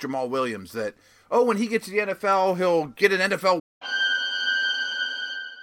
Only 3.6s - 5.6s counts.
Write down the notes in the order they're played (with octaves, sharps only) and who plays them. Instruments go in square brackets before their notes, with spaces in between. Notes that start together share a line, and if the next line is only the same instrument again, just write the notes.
[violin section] F#6 G6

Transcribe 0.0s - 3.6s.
Jamaal Williams, that oh, when he gets to the NFL, he'll get an NFL